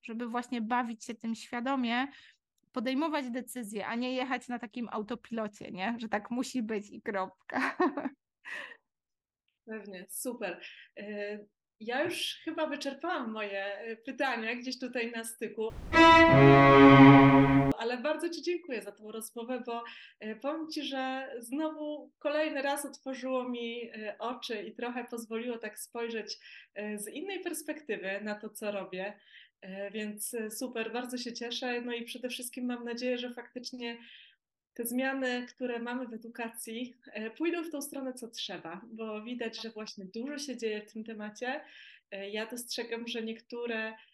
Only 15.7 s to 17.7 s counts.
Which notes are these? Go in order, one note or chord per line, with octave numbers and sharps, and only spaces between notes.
E4
C#3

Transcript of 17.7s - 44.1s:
ale bardzo Ci dziękuję za tą rozmowę, bo e, powiem Ci, że znowu kolejny raz otworzyło mi oczy i trochę pozwoliło tak spojrzeć z innej perspektywy na to, co robię. Więc super, bardzo się cieszę. No i przede wszystkim mam nadzieję, że faktycznie te zmiany, które mamy w edukacji, e, pójdą w tą stronę, co trzeba, bo widać, że właśnie dużo się dzieje w tym temacie. E, ja dostrzegam, że niektóre